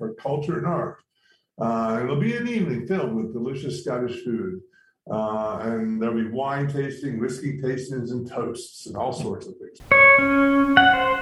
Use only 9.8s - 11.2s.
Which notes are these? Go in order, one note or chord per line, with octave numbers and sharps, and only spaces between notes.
C#5
C#4
F#5
C5